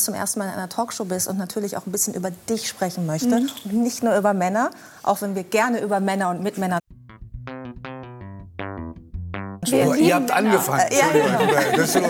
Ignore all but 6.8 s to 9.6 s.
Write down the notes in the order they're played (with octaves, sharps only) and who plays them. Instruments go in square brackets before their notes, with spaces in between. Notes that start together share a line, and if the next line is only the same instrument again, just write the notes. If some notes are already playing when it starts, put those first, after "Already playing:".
[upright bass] B2
A2
A2
B2
C3
B2
B2
C3
B2
G2
F2
G2
E2
E2
F2
G2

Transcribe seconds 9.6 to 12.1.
Aber sprechen. ihr habt angefangen. Äh, ja, genau. das so-